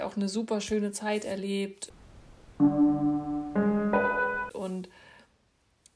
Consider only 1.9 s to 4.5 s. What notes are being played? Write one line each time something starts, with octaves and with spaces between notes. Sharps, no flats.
D3
G#3
B4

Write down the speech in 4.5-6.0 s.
und